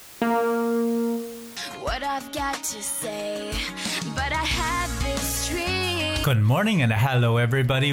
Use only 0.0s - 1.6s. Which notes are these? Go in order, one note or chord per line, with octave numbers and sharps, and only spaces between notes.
A#3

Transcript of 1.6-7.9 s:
what I've got to say. But I have this dream. Good morning and hello everybody.